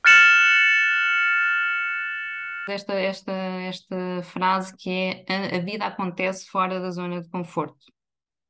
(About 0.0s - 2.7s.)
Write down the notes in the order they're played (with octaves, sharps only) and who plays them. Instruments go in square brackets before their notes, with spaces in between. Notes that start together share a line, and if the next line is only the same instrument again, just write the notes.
[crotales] F6 F#6 A6 C#7 E7 F#7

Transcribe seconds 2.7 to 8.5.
esta, esta, esta frase que é a, a vida acontece fora da zona de conforto.